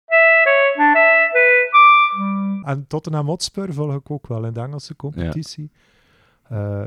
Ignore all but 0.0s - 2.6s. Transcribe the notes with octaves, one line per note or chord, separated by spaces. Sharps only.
E5
C#5
D4
E5
B4
D6
G3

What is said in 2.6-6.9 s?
En Tottenham Hotspur volg ik ook wel in de Engelse competitie. Ja.